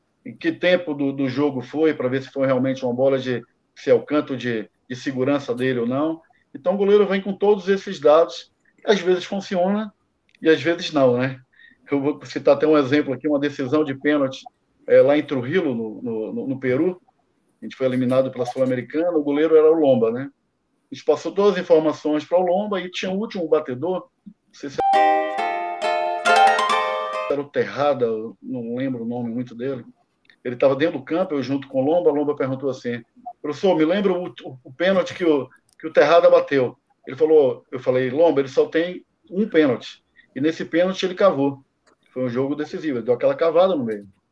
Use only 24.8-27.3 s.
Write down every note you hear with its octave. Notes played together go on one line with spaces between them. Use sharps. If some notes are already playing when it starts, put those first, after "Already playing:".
Already playing: G5
D#4 G4 C5
F4 A4 D#5
F4 A4 D#5
A4 C5 D#5 F5
G5
A#5
C6
A4 C5 D#5 D6
C5 D#5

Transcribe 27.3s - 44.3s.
era o Terrada, não lembro o nome muito dele. Ele estava dentro do campo, eu junto com o Lomba, o Lomba perguntou assim, professor, me lembra o, o, o pênalti que o, que o Terrada bateu. Ele falou, eu falei, Lomba, ele só tem um pênalti. E nesse pênalti ele cavou. Foi um jogo decisivo, ele deu aquela cavada no meio.